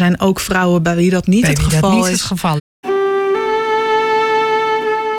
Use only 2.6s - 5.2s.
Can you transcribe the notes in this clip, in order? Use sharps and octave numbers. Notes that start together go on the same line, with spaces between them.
G4
A4
A4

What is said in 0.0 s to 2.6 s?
zijn ook vrouwen bij wie dat niet Bij het wie dat geval niet is. het geval